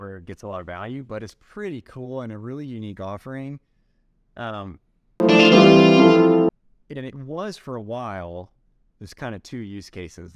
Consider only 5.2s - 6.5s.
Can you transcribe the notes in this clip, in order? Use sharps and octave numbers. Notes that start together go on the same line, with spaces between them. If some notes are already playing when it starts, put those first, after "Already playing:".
Already playing: F3 A3 E4 A4 C5
D4
F4
E3 G3 C4 F4 G4 B4
F3 C4 E4 A4